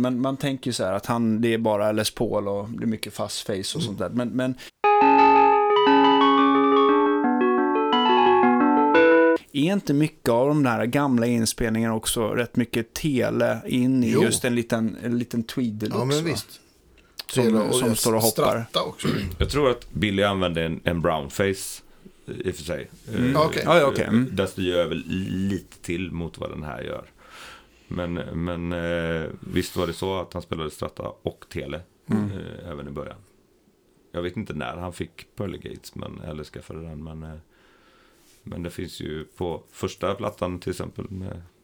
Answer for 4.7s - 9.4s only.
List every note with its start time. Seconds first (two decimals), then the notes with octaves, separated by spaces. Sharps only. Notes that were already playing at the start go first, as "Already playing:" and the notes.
4.84 G#4 G#5
5.01 C#4 A5
5.18 G#4 A5
5.35 G#4 G#5
5.53 G#4
5.70 G#4
5.76 B5
5.86 C#4 A5
6.04 G#4 B5
6.21 C#4 C#6
6.38 C#4 D6
6.55 G#4
6.64 D6
6.72 G#4 C#6
6.89 D4
7.06 D4
7.24 B3
7.41 F#4
7.58 D4
7.75 A4
7.93 B3 B5
8.05 A5
8.09 F#4
8.17 G#5
8.26 F#4
8.43 B3
8.61 D4
8.77 A4
8.94 E4 B4
9.11 E4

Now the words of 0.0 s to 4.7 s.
men man tänker ju så här att han, det är bara Les Paul och det är mycket fast face och sånt där. Men, men